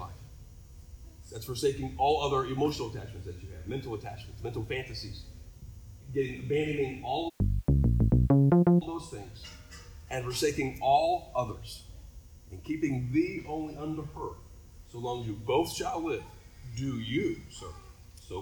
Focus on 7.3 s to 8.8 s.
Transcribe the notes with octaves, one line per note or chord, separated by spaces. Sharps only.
G1
C#2
A#1
A1
B1
C#3
F3
F3